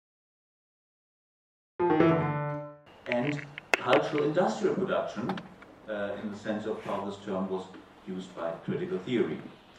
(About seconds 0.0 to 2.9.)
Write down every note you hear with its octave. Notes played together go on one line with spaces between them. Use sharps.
F3
D#3
E3
D3
D3